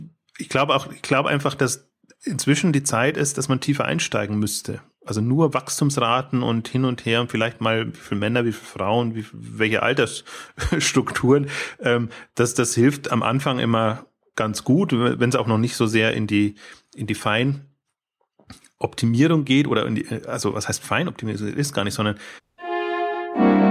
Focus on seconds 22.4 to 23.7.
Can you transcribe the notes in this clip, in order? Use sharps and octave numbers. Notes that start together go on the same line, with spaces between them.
F4 G#4
G3 A#3 C4 D4 E4 F#4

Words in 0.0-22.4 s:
ich glaube auch, ich glaube einfach, dass inzwischen die Zeit ist, dass man tiefer einsteigen müsste. Also nur Wachstumsraten und hin und her und vielleicht mal wie viele Männer, wie viele Frauen, wie welche Altersstrukturen. Ähm, das, das hilft am Anfang immer ganz gut, wenn es auch noch nicht so sehr in die in die Fein Optimierung geht oder in die, also was heißt Feinoptimierung ist gar nicht, sondern